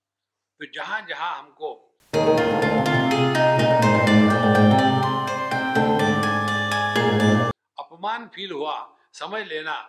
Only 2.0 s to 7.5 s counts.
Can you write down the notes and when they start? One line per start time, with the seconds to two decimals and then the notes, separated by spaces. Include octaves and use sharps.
2.13 D#2 D#3 G#4
2.26 D#2 D#3
2.37 D#2 D#3 F4
2.49 D2 D3
2.62 D2 D3 F4
2.78 C3
2.86 F4
2.94 C3
3.11 G#4
3.35 D#4
3.58 A#2 D#4
3.71 A#2
3.82 G#2 C5
3.94 G2
4.07 G#2 D5
4.19 G#2
4.30 A#2 G5
4.43 G#2
4.54 G#2 G5
4.71 C3
4.78 D5
5.03 C6
5.27 C5
5.51 C3 G5
5.75 D2 D3 G5
5.99 G#2 D5
6.23 G#5
6.48 D5
6.71 G#5
6.96 A#2 G#4
7.08 G#2
7.20 G#2 D5
7.28 C3
7.32 A#2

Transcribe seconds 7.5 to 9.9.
अपमान फील हुआ, समझ लेना,